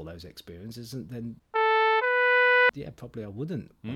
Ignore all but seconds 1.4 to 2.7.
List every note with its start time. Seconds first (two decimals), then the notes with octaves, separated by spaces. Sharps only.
1.55 A4
2.02 B4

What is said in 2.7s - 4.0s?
yeah, probably I wouldn't want